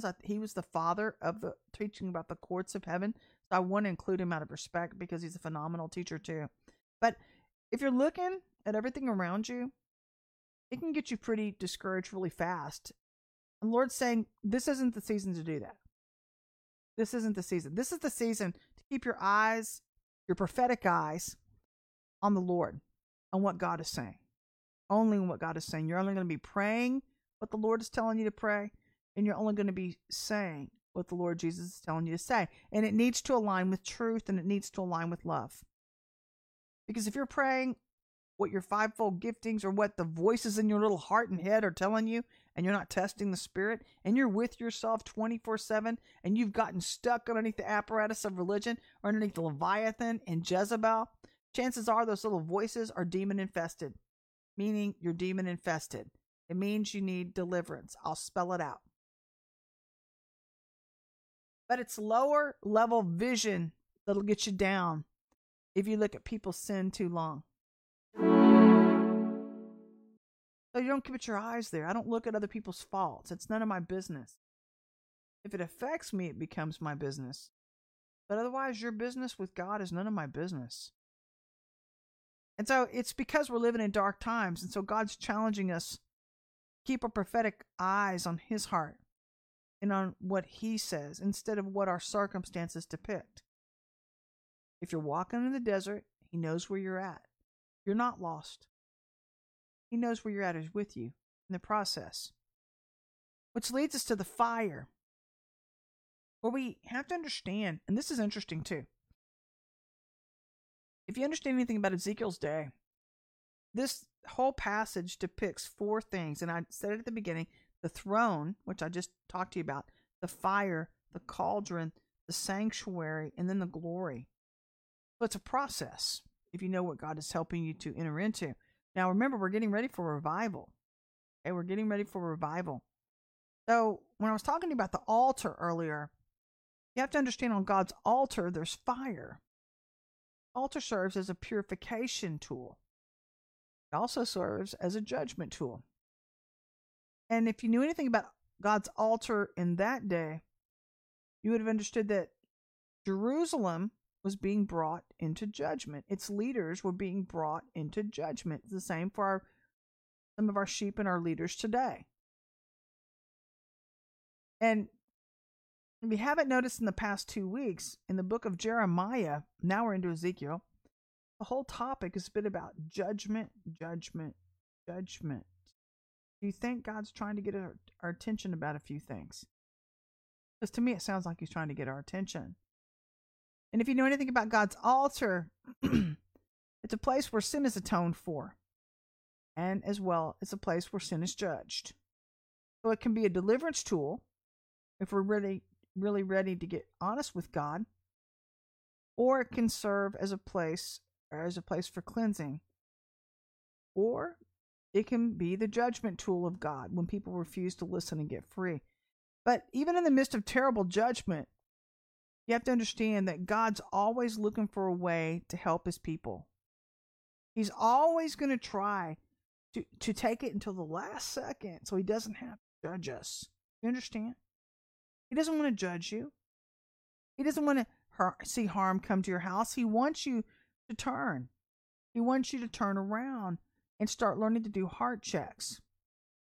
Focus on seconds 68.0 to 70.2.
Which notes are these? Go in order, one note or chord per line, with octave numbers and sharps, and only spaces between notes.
F#3 A3 C#4 E4